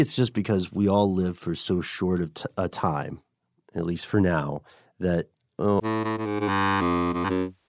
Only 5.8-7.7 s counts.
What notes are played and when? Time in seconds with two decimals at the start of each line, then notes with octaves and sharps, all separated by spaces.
5.83 A2
6.04 A2
6.18 A2
6.26 G#2
6.40 G#2
6.48 G2
6.81 F2
7.14 F2
7.24 G2
7.29 F#2